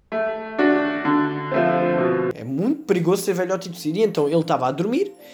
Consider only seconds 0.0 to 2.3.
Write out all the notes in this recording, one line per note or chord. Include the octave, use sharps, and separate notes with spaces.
A3
D4 F#4
D3
F3 A3 C4
B2